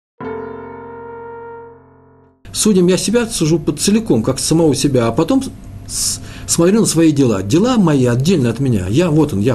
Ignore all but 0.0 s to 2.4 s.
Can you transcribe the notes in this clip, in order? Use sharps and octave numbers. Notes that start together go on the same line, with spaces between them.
F1 A#3 A4 A#4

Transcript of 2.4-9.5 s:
судим, я себя сужу целиком, как самого себя, а потом смотрю на свои дела. Дела мои отдельно от меня. Я, вот он, я